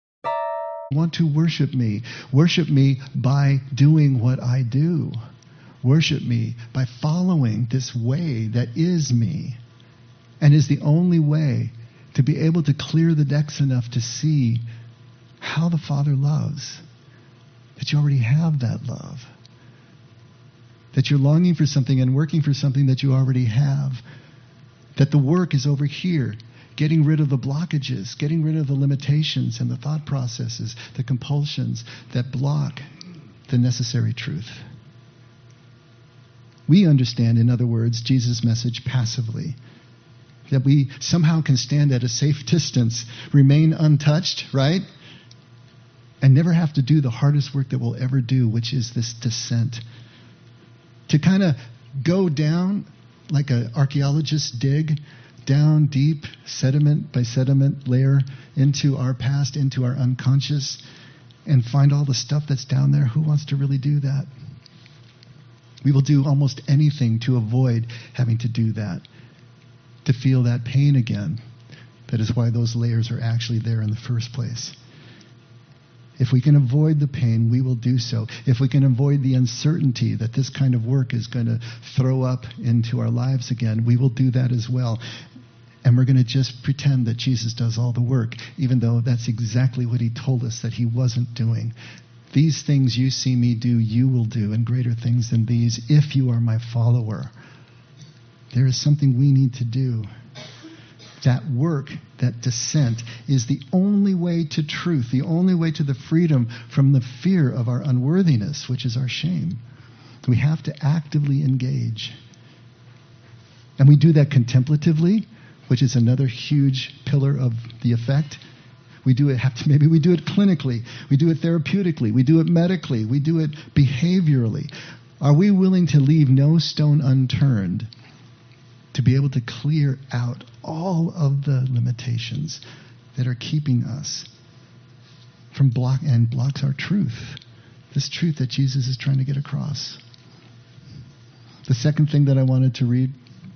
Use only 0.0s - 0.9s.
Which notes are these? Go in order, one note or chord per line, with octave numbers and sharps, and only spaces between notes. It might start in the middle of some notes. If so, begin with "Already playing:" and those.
D5 E5 A#5